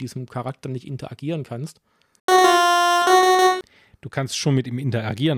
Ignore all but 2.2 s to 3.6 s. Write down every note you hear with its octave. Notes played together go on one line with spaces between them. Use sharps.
F#4
F#4
F4
F#4
F#4
F#4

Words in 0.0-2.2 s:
diesem Charakter nicht interagieren kannst,